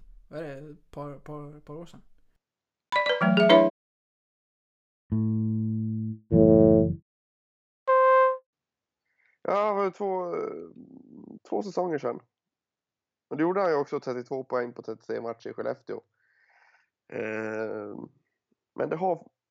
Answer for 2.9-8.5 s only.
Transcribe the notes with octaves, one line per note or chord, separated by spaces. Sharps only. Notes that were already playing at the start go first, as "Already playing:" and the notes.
D5 B5
B4 D5
E3 F#3 A3
G#4 E5
D4 E4 B4 C#5 E5 B5
A2
F#1 A2 E3 G3
C5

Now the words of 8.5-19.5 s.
Ja, det var två, två säsonger sedan. Och då gjorde han ju också 32 poäng på 33 matcher i Skellefteå. Eh, men det har,